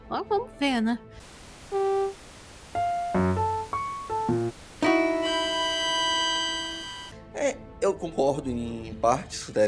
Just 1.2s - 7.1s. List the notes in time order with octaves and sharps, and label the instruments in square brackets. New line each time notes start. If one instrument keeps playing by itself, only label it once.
[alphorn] G4
[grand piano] F5
F#2
A4
C#6
A4
A#2
[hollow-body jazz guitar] D#4 E4 F#4
[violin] B5 G6